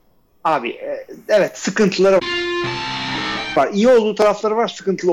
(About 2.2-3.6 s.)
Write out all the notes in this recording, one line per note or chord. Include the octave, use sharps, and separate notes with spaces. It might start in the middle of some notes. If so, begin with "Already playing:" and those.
F4
C2 A5
D#4 A4
G5